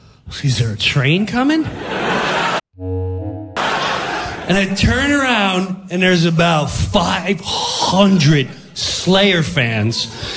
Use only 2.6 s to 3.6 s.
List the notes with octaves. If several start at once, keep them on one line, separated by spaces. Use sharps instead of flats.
F#2
G#2